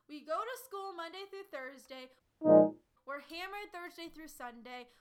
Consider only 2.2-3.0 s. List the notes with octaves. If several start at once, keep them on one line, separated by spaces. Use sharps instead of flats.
A#2 F3 G#3 D#4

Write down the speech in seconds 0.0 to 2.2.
We go to school Monday through Thursday.